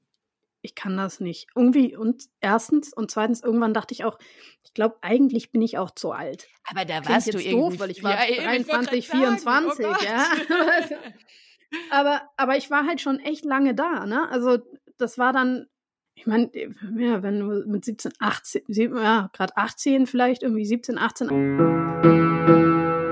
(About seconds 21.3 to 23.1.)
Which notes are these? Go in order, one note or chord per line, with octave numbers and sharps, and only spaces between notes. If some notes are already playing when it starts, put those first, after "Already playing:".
Already playing: C#3
E3
E3
E3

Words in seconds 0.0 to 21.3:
Ich kann das nicht. Irgendwie und erstens und zweitens irgendwann dachte ich auch, ich glaube, eigentlich bin ich auch zu alt. Aber da warst Klingt du jetzt doof, weil ich war ja, 23, 24, oh ja. Aber, aber ich war halt schon echt lange da, ne? Also das war dann, ich meine, ja, wenn du mit 17, 18, ja, gerade 18 vielleicht, irgendwie 17, 18